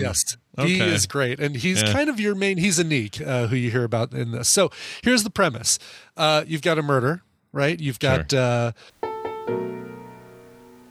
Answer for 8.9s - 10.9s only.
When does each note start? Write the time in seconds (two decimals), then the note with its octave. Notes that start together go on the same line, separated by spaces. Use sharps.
9.03 A4
9.25 A4
9.47 B2 F#3 A3 A#4